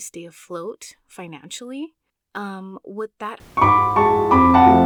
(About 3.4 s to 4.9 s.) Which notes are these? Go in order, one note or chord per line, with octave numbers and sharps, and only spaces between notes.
C#6
G#2 B5 D6
G#3 A5 C#6
F2 B5 D6
F#5 A5
F3 A3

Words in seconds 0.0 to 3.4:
stay afloat financially. Um, what that